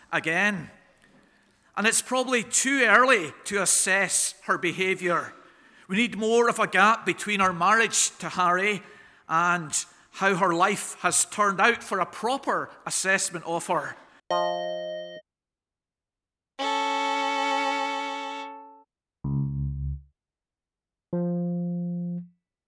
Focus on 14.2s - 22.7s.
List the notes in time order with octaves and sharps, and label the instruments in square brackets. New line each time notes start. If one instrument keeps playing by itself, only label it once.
[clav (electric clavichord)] F3 [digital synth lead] D#5
[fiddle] C#4 A4
[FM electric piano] C#2
[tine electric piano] F3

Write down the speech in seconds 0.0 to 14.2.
again. And it's probably too early to assess her behaviour. We need more of a gap between her marriage to Harry and how her life has turned out for a proper assessment of her.